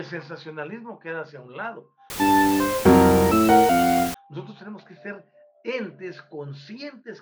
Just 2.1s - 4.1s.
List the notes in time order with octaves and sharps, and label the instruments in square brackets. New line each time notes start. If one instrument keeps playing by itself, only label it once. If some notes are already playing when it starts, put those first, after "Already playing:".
[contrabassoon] G2 [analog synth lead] A5
[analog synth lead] C5
[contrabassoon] C2 [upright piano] F2 F#3 [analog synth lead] A#4
[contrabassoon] A2 [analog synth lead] E6
[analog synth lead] A#4 [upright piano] F#5
[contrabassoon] F2 [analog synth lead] F5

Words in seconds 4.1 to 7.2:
Nosotros tenemos que ser entes conscientes